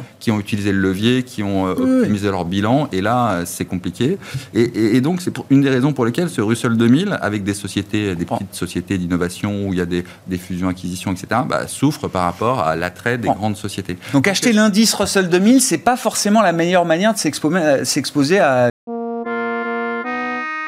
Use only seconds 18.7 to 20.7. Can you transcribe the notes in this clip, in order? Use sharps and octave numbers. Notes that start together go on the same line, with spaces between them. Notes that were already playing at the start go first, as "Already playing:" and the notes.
A#3
A#3 F4
A#3
B3 D#4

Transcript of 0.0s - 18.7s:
qui ont utilisé le levier, qui ont euh, Oui, optimisé leur bilan, et là, euh, c'est compliqué. Et, et- et donc, c'est une des raisons pour lesquelles ce Russell 2000, avec des sociétés, des petites sociétés d'innovation où il y a des, des fusions-acquisitions, etc., bah, souffre par rapport à l'attrait des Bon. grandes sociétés. Donc acheter l'indice Russell 2000, c'est pas forcément la meilleure manière de s'expo- s'exposer à